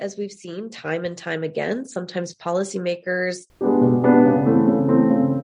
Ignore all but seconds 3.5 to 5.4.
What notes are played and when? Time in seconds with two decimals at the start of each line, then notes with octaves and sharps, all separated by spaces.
3.61 G#3 B3 D4 G4
3.81 B2
4.02 G#3 B3 D4 G4
4.25 C#3
4.45 E3 A3 C4
4.67 C#3
4.88 E3 A3 C4
5.10 C#3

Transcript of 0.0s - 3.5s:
as we've seen time and time again, sometimes policymakers